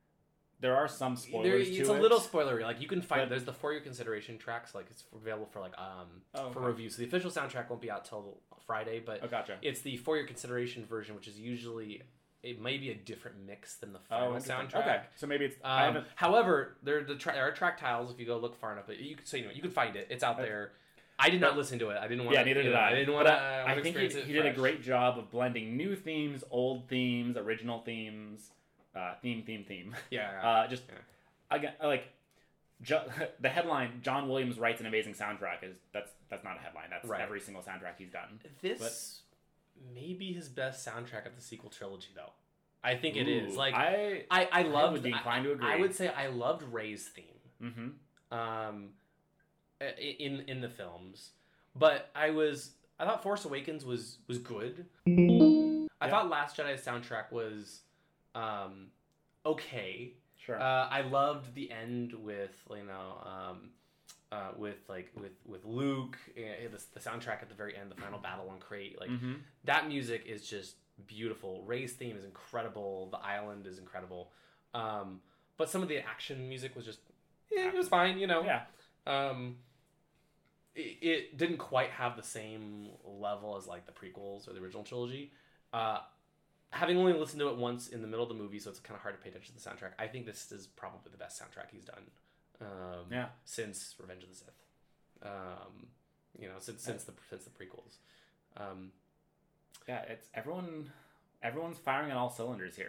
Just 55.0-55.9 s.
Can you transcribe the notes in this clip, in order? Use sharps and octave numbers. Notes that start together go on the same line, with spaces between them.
F3
F3
A#3
D#4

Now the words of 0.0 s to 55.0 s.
there are some spoilers there, it's it. a little spoilery. Like you can find But- there's the for your consideration tracks. Like it's available for like um Oh, for okay. review. So the official soundtrack won't be out till Friday, but Oh, gotcha. it's the for your consideration version, which is usually it may be a different mix than the final oh, soundtrack. Okay, so maybe it's Um, haven't. however, there the tra- there are track tiles if you go look far enough. But you can so you know you can find it. It's out there. I did not listen to it. I didn't want. To Yeah, neither did I. I didn't want to. I, I think he, he did a great job of blending new themes, old themes, original themes, uh, theme, theme, theme. Yeah. Uh, just Yeah. again, like jo- the headline: John Williams writes an amazing soundtrack. Is that's that's not a headline. That's Right. every single soundtrack he's done. This may be his best soundtrack of the sequel trilogy, though. I think it Ooh, is. Like I I, I loved. would be inclined to I- agree. I, would say I loved Rey's theme. hmm Um, in in the films, but I was I thought Force Awakens was was good.